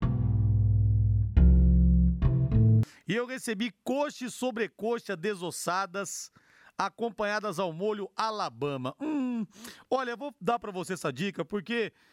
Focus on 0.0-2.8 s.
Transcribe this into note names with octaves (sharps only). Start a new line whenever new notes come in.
B1 G#2
C2 F3
C3 E3
A2 D#3